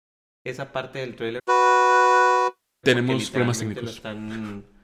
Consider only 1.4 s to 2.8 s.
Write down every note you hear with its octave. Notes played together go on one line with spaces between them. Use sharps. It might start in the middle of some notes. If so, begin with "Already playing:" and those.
F#4 B4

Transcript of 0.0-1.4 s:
esa parte del trailer.